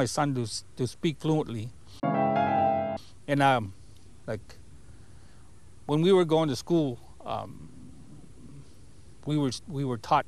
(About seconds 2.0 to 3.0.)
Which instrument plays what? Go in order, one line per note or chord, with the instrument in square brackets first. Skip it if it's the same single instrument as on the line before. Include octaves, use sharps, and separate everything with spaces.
[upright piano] C#3 E3 G#3 C#5 F5
E5 G5
F5 G#5
E5 G5
E5 G5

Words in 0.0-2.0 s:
son to to speak fluently,